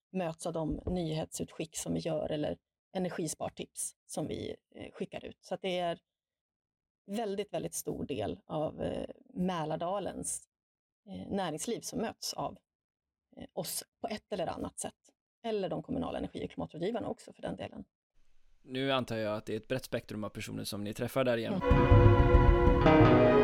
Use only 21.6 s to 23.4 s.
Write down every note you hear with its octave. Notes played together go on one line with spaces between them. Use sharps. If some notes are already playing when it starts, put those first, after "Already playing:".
Already playing: C#4 F4 B4
C#3
B2
G#2
A#2
A#2
B2
D#3
D#3
C#3
D#3
A#2
B2 C#4 G#4 B4 D#5